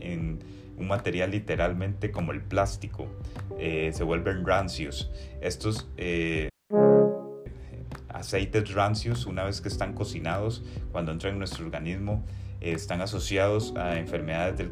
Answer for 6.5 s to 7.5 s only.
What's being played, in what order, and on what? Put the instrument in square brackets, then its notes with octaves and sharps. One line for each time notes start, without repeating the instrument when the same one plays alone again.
[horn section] C#3 F3 G#3